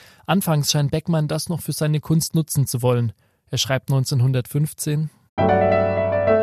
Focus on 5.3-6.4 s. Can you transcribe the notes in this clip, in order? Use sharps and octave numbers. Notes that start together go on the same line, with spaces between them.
G2 F#3 A3 E5 G5
D5 F#5
E5
E5
E5
D5
A3 E5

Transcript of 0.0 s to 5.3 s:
Anfangs scheint Beckmann das noch für seine Kunst nutzen zu wollen. Er schreibt 1915